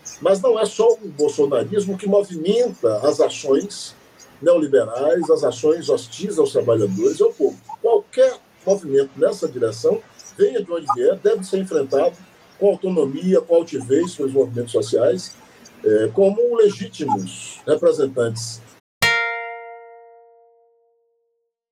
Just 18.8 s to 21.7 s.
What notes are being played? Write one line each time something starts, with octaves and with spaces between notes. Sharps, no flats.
A#4 F5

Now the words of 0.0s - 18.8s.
Mas não é só o bolsonarismo que movimenta as ações neoliberais, as ações hostis aos trabalhadores e ao povo. Qualquer movimento nessa direção, venha de onde vier, deve ser enfrentado com autonomia, com altivez com os movimentos sociais é, como legítimos representantes